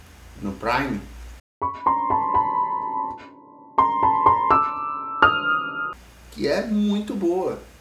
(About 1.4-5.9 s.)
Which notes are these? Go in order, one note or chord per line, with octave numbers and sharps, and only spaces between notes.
B5 C#6
A#5 C6
A5 B5
A5 B5
A#5 C6
A5 B5
A#5 C6
D6 E6
D#6 F6